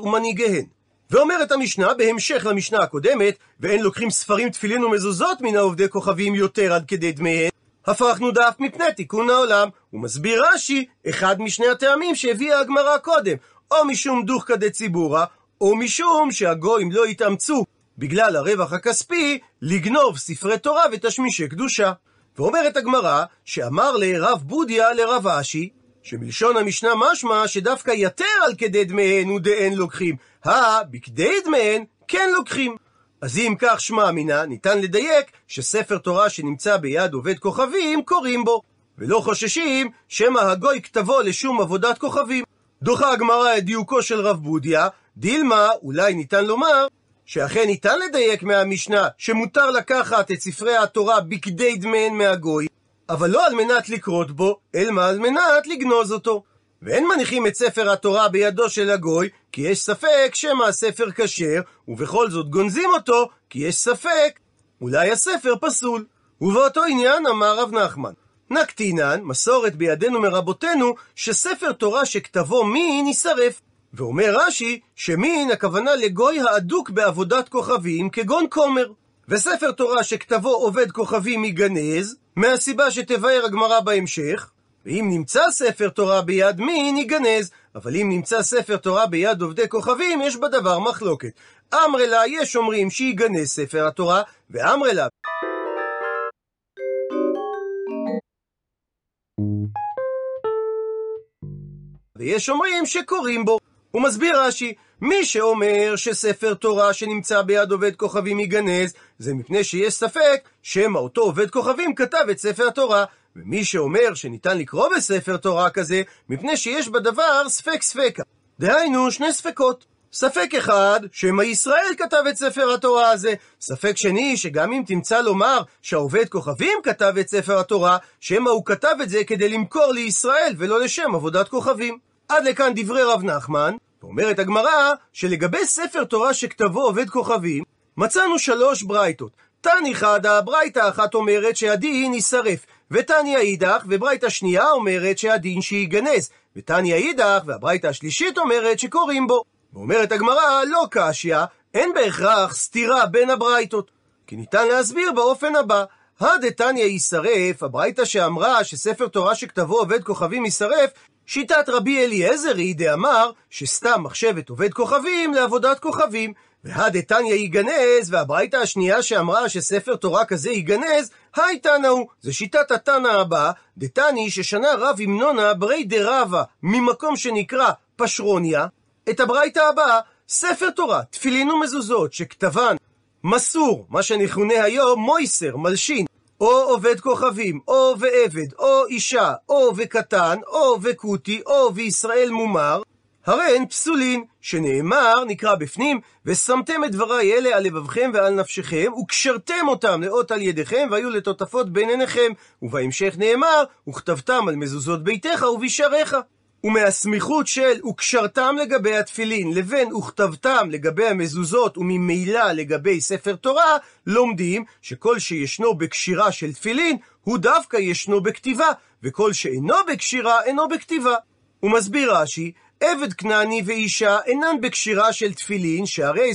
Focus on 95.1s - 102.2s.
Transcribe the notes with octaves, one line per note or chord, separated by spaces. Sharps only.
E5 B5 D6 D#6 A6
E4 F#4 G4 A4 B4 C5
A#4 D5 A#5
G5 D#6 E6 G#6 A6
G4 A#4 D5 C6 F6 G#6
E6
G4 C5
C4 D#4 F#4 G4 C#5 D5
G#4 G5 C#6
G4
A#3 C#4 D#5
G3 A3 A#4 B4
G#2
G#5
C5
A4
G1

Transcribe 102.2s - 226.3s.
ויש אומרים שקוראים בו. הוא מסביר רש"י, מי שאומר שספר תורה שנמצא ביד עובד כוכבים ייגנז, זה מפני שיש ספק שמא אותו עובד כוכבים כתב את ספר התורה. ומי שאומר שניתן לקרוא בספר תורה כזה, מפני שיש בדבר ספק ספקה. דהיינו, שני ספקות. ספק אחד, שמא ישראל כתב את ספר התורה הזה. ספק שני, שגם אם תמצא לומר שהעובד כוכבים כתב את ספר התורה, שמא הוא כתב את זה כדי למכור לישראל ולא לשם עבודת כוכבים. עד לכאן דברי רב נחמן, ואומרת הגמרא שלגבי ספר תורה שכתבו עובד כוכבים, מצאנו שלוש ברייתות. תני חדה, ברייתה אחת אומרת שהדין יישרף, ותניא אידך, וברייתא שנייה אומרת שהדין שייגנז, ותניא אידך, והברייתא השלישית אומרת שקוראים בו. ואומרת הגמרא, לא קשיא, אין בהכרח סתירה בין הברייתות. כי ניתן להסביר באופן הבא, הדתניא יישרף, הברייתא שאמרה שספר תורה שכתבו עובד כוכבים יישרף, שיטת רבי אליעזר היא דאמר שסתם מחשבת עובד כוכבים לעבודת כוכבים. והדתניא ייגנז, והברייתא השנייה שאמרה שספר תורה כזה ייגנז, היי תנא הוא. זה שיטת התנא הבא, דתני ששנה רב המנונה ברי דרבה, ממקום שנקרא פשרוניה, את הברייתא הבאה, ספר תורה, תפילין ומזוזות, שכתבן מסור, מה שנכונה היום מויסר, מלשין, או עובד כוכבים, או ועבד, או אישה, או וקטן, או וכותי, או וישראל מומר, הרי הן פסולין, שנאמר, נקרא בפנים, ושמתם את דבריי אלה על לבבכם ועל נפשכם, וקשרתם אותם לאות על ידיכם, והיו לטוטפות בין עיניכם. ובהמשך נאמר, וכתבתם על מזוזות ביתך ובשעריך. ומהסמיכות של וקשרתם לגבי התפילין לבין וכתבתם לגבי המזוזות וממילא לגבי ספר תורה, לומדים שכל שישנו בקשירה של תפילין הוא דווקא ישנו בכתיבה, וכל שאינו בקשירה אינו בכתיבה. הוא מסביר רש"י, עבד כנעני ואישה אינן בקשירה של תפילין, שהרי